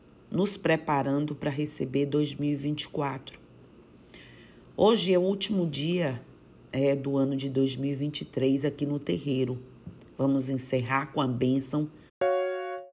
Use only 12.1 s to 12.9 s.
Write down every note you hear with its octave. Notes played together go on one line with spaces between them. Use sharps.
F#4 C#5 F5